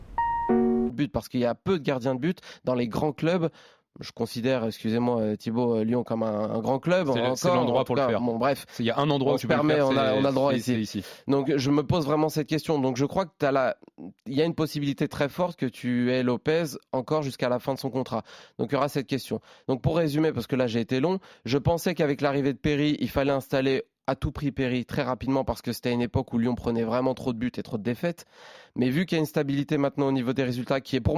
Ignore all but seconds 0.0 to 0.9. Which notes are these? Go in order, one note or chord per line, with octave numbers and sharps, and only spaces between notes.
A#5
A#3 F#4